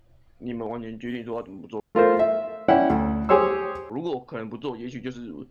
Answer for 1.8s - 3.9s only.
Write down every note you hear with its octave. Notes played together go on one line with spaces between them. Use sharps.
A3 F4 A#4 C5
E5
C#4 E4 D5 F#5 G5
D2
G4 G#4 C5 C#5 C6 E6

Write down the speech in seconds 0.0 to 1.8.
你们完全决定说要怎么做。